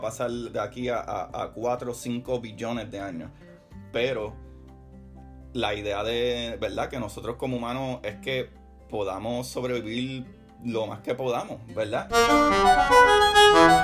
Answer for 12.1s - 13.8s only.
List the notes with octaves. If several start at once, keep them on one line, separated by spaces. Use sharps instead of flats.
A#3
D4
G3
F#5
C#4
B4
G#4
G#5
G#4
E3
F#5